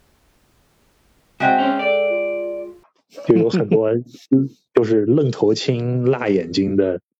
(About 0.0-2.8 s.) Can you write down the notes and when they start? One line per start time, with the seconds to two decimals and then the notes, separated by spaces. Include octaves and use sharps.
1.40 G#3 C4 F#4 E5 G5
1.58 C#4 C5
1.79 A4 D5
2.09 F4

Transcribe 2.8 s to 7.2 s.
就有很多，就是愣头青、辣眼睛的